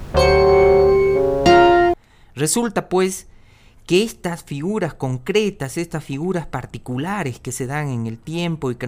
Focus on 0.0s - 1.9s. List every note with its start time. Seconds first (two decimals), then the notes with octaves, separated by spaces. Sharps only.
0.14 D2 F#3 G4 C5 C#7
1.15 C#3
1.46 F4 F5 A#5 F6